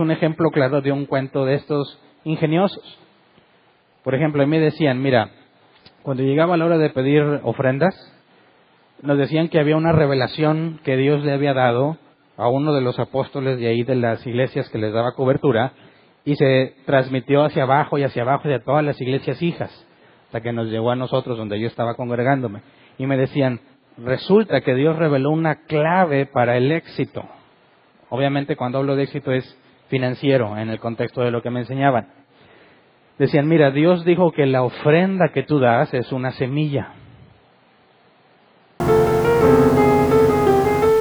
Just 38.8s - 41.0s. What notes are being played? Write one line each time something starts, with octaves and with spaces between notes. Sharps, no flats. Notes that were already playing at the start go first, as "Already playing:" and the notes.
Already playing: F1 D#2 C#3 F3
A4
A4
A#4
F#1 E2 C3 A4
G#4
A4
G#4
G4
G#4
A4